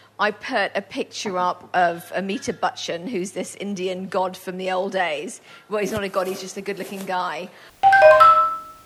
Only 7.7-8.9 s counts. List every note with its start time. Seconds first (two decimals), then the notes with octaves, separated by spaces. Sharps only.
7.83 G5
7.93 G6
8.02 D#5
8.11 C6
8.20 E6